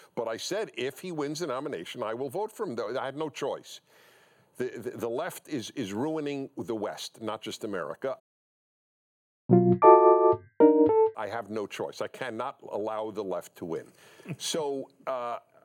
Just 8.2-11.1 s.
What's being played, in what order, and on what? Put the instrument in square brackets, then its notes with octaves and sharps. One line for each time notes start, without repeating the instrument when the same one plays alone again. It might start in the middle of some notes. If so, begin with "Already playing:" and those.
[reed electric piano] B2 F#3 F4
F4 F#4 A4 D#5 A5 D6
D4 D#4 A#4
A4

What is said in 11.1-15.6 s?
I have no choice. I cannot allow the left to win. So uh,